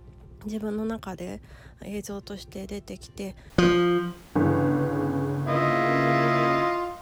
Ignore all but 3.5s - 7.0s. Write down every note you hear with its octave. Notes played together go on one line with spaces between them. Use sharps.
F3
G1 C#3 E3
A#3 E4 F4 D#5